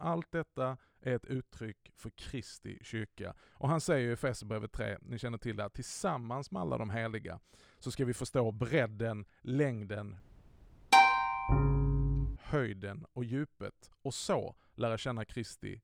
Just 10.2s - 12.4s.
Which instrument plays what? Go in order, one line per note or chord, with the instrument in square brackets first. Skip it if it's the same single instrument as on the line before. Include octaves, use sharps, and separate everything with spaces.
[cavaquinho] G5 A#5 C6
[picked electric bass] G#1 C#3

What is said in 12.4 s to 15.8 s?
höjden och djupet och så lära känna Kristi